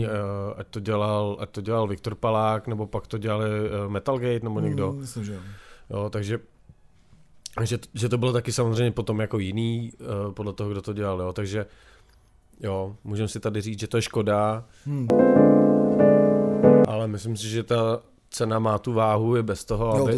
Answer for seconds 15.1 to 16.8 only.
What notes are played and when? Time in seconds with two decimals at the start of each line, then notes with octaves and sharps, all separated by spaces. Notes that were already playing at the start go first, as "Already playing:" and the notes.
Already playing: D3 G#3 B3 D4 F4 B4
15.19 C4 C5
15.35 D3 G#3 D4 D5
15.99 D3 G#3 D4 D5
16.63 D3 G#3 B3 D4 B4